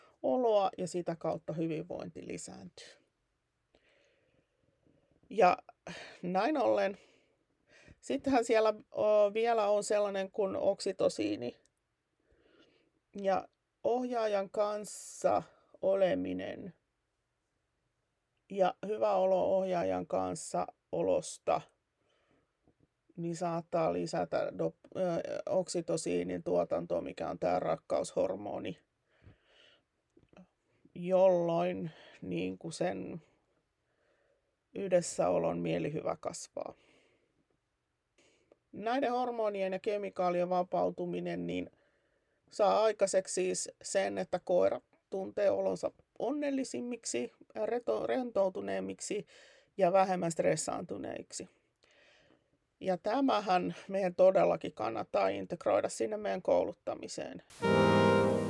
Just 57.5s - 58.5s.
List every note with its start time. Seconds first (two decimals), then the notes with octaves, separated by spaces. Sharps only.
57.64 E2 G#2 E3 G3 C4 A#4 C5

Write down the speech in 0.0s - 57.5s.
oloa ja sitä kautta hyvinvointi lisääntyy. Ja näin ollen, sittenhän siellä vielä on sellainen kuin oksitosiini. Ja ohjaajan kanssa oleminen ja hyvä olo ohjaajan kanssa olosta niin saattaa lisätä oksitosiinin tuotantoa, mikä on tämä rakkaushormoni, jolloin niin kuin sen yhdessäolon mielihyvä kasvaa. Näiden hormonien ja kemikaalien vapautuminen niin saa aikaiseksi siis sen, että koira tuntee olonsa onnellisimmiksi, rentoutuneemmiksi ja vähemmän stressaantuneiksi. Ja tämähän meidän todellakin kannattaa integroida sinne meidän kouluttamiseen.